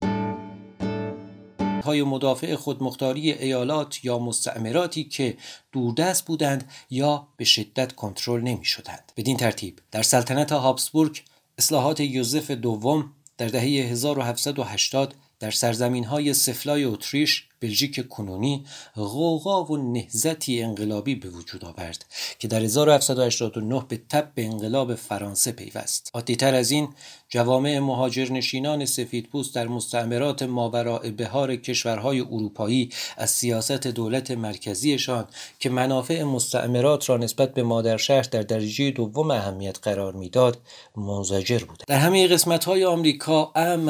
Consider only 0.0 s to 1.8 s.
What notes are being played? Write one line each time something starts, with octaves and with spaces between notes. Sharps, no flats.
A2 G3 D4 A4
A2 G3 D4 A4
A2 G3 D4 A4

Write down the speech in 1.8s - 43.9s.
های مدافع خودمختاری ایالات یا مستعمراتی که دوردست بودند یا به شدت کنترل نمی شدند بدین ترتیب در سلطنت هابسبورگ اصلاحات یوزف دوم در دهه 1780 در سرزمین های سفلای اتریش بلژیک کنونی غوغا و نهزتی انقلابی به وجود آورد که در 1789 به تب به انقلاب فرانسه پیوست. عادیتر از این جوامع مهاجرنشینان سفیدپوست در مستعمرات ماوراء بهار کشورهای اروپایی از سیاست دولت مرکزیشان که منافع مستعمرات را نسبت به مادر شهر در درجه دوم اهمیت قرار می‌داد منزجر بود در همه قسمت های آمریکا اهم